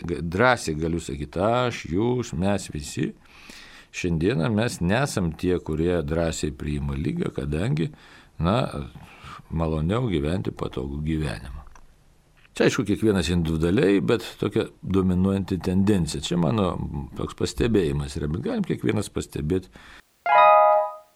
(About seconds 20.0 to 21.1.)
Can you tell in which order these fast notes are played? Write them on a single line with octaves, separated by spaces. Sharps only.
F5 G#5 B5 D#5 D#6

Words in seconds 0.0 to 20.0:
drąsiai galiu sakyti, aš, jūs, mes visi. Šiandieną mes nesam tie, kurie drąsiai priima lygą, kadangi, na, maloniau gyventi patogų gyvenimą. Čia aišku, kiekvienas individualiai, bet tokia dominuojanti tendencija. Čia mano toks pastebėjimas yra, bet galim kiekvienas pastebėti